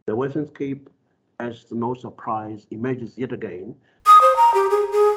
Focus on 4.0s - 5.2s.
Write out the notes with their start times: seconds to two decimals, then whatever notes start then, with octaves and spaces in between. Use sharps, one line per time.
4.06 D#6
4.21 C5
4.36 A#5
4.54 G4
4.70 G#4
4.92 G#4